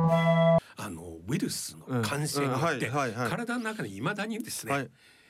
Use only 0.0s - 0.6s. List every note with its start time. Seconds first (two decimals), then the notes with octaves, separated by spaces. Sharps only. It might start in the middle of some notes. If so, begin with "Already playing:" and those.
Already playing: E3
0.09 E5